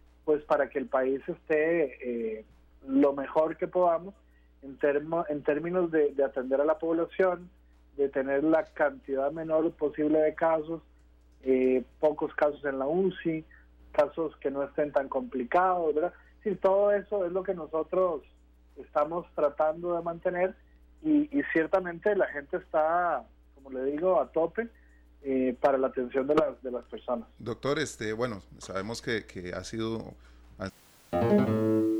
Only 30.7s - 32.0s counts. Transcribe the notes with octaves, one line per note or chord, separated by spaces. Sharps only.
F2
A#2
G#3
C3
A2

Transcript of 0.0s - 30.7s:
pues para que el país esté eh, lo mejor que podamos en, en términos de, atender a la población, de tener la cantidad menor posible de casos, eh, pocos casos en la UCI, casos que no estén tan complicados, ¿verdad? Sí, todo eso es lo que nosotros estamos tratando de mantener y, y ciertamente la gente está, como le digo, a tope eh, para la atención de las, de las personas. Doctor, este, bueno, sabemos que, que ha sido, han